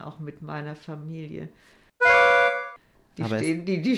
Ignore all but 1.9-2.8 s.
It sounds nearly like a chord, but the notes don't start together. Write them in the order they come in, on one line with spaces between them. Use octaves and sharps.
B4 F5 C#5 D6